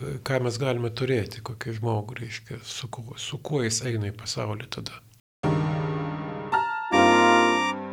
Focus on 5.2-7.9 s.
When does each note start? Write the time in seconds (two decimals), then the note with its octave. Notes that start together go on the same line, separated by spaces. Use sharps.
5.43 C#2 G2 D#3
6.52 A5 A#5 F6
6.92 G2 A#3 C4 D#4 F4 A#5 D6